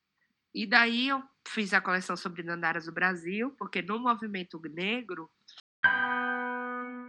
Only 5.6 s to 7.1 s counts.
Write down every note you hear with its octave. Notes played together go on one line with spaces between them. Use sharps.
B3 G5 B5 G6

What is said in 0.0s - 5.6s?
E daí eu fiz a coleção sobre Dandaras do Brasil, porque no movimento negro